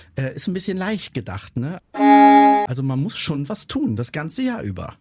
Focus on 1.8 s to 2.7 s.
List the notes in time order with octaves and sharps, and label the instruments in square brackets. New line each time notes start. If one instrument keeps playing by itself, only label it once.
[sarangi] G#3 [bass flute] C#4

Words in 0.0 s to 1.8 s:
äh, ist ein bisschen leicht gedacht, ne?